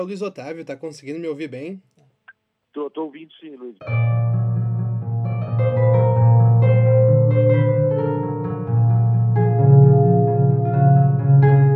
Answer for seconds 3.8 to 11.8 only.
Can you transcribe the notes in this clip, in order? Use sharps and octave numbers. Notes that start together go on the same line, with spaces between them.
D#5
A#2 D5
F#3
F#3
F#3
F#3
A#2
F#3 D5
D#5
A#2
C5
A#2
B4
F#3 A#4
A#2
F#3
G3 C5
G3
D3
D3 C5
D3 B4 C5
D3
A4
F#3 A#4
F#3
F#3
A#2
F#3
F#3
F3 G#4
C#3
F3
F3
C#3
F3
F4
C#3 F#4
F#3
C#3
C#3 G#4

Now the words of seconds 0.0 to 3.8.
o Luiz Otávio, tá conseguindo me ouvir bem? Tô ouvindo sim, Luiz,